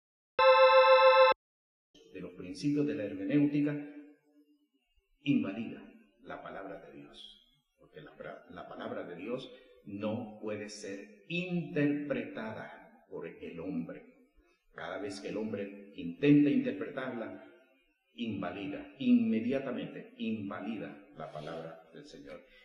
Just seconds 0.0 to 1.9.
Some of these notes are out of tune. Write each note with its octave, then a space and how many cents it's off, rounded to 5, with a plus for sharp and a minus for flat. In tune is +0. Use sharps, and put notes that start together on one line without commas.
C5 +0 A5 +0 E6 +0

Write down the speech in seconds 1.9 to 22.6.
de los principios de la hermenéutica, invalida la palabra de Dios, porque la, la palabra de Dios no puede ser interpretada por el hombre. Cada vez que el hombre intenta interpretarla, invalida, inmediatamente invalida la palabra del Señor.